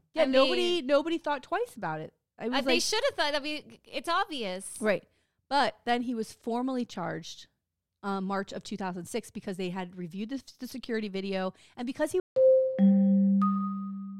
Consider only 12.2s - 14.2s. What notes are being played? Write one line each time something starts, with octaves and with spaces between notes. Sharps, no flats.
C5
G3
D#6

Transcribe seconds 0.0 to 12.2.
Yeah. I nobody nobody thought twice about it. I Uh, was they like, should have thought. I mean, it's obvious. right. But then he was formally charged. Um, March of 2006 because they had reviewed the, the security video and because he